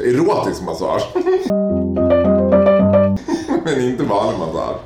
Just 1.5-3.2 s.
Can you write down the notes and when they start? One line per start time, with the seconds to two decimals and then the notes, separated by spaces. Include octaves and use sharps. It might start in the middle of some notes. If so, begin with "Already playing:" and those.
Already playing: G3 D#5
1.69 F2
1.96 F2 D#5
2.10 D5
2.24 G3 D#5
2.38 C5
2.52 G3 D5
2.66 D5
2.79 G2 D#5
2.93 D5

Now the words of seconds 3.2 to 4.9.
men inte vanlig massage.